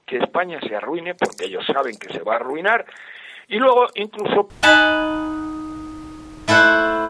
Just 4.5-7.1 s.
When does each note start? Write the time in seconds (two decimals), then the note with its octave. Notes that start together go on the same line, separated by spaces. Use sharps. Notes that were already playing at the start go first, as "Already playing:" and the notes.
4.63 D#4 F#5 G#5 A5 B5
6.48 A3 E4 A4 C5 F#5